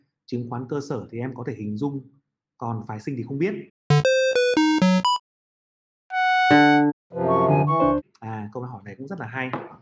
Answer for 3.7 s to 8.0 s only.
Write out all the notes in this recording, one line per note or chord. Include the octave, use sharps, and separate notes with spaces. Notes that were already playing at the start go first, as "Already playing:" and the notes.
D3
C5
B4
D#4
F#3
B5
F#5
D3
F#2 C3 F3 B4
C#6
D3 G#5
E3 C#6
C#2 D4 C5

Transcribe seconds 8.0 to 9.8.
À câu hỏi này cũng rất là hay.